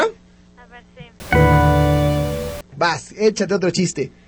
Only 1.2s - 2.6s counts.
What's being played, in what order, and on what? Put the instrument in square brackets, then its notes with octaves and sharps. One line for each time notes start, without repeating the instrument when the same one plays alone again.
[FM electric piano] D#2 A2 B4 [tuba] D3 [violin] D5 [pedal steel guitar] F#5 B5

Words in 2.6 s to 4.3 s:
Vas, échate otro chiste.